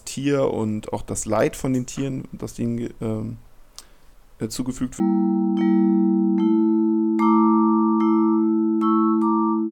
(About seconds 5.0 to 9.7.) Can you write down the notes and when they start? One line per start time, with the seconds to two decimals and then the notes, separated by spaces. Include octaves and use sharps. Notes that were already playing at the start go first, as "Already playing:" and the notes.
Already playing: G3 A#3 E4
5.57 G3 A#3 E4
6.38 A3 E4
7.19 A3 E4 A#5 D6
8.00 A3 E4
8.81 A3 E4 C#6 E6
9.21 A#5 D6